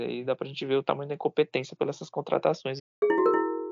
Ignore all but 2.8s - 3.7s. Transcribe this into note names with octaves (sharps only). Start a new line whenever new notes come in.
G#4
E4
F#4
A#4
E4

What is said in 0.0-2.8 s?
Aí dá para a gente ver o tamanho da incompetência pelas essas contratações